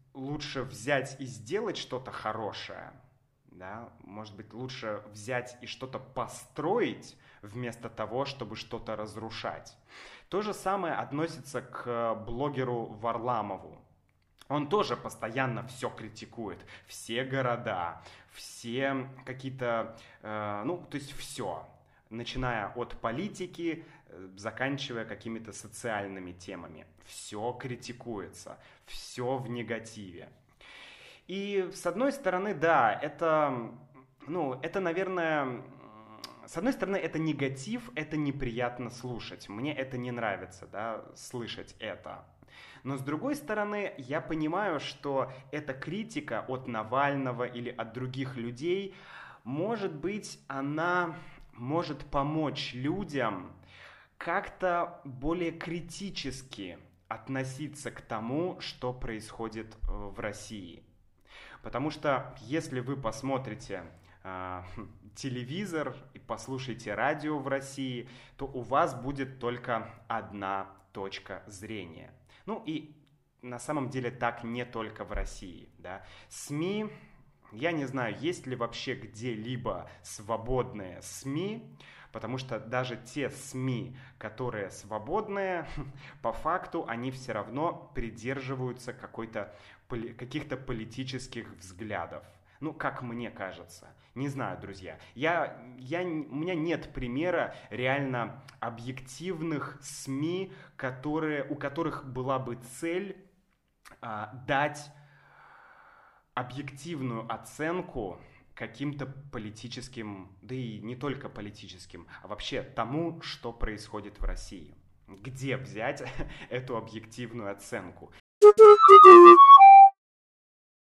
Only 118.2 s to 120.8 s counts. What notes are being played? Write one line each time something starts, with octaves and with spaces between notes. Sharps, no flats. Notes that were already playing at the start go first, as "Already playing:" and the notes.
G#4
A4
G#4 E6
D6
G4 D#6
F#4 D6
F4
D6
C#6
G5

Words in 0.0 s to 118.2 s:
лучше взять и сделать что-то хорошее, да, может быть, лучше взять и что-то построить вместо того, чтобы что-то разрушать. То же самое относится к блогеру Варламову. Он тоже постоянно все критикует. Все города, все какие-то, э, ну, то есть все. Начиная от политики, э, заканчивая какими-то социальными темами. Все критикуется, все в негативе. И с одной стороны, да, это, ну, это, наверное, с одной стороны, это негатив, это неприятно слушать. Мне это не нравится, да, слышать это. Но с другой стороны, я понимаю, что эта критика от Навального или от других людей, может быть, она может помочь людям как-то более критически относиться к тому, что происходит э, в России. Потому что если вы посмотрите э, телевизор и послушаете радио в России, то у вас будет только одна точка зрения. Ну и на самом деле так не только в России. Да. СМИ, я не знаю, есть ли вообще где-либо свободные СМИ, потому что даже те СМИ, которые свободные, по факту они все равно придерживаются какой-то, каких-то политических взглядов. Ну, как мне кажется. Не знаю, друзья. Я, я, у меня нет примера реально объективных СМИ, которые, у которых была бы цель а, дать объективную оценку каким-то политическим, да и не только политическим, а вообще тому, что происходит в России. Где взять эту объективную оценку?